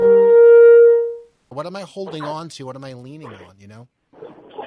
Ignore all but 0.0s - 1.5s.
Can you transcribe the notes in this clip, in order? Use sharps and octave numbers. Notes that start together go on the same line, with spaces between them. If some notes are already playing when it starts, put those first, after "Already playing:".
Already playing: G3 A#4